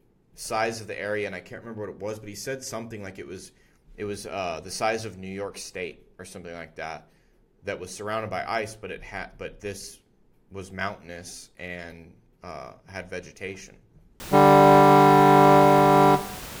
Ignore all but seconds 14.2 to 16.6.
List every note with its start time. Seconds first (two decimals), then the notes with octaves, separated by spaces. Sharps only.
14.32 D3 G3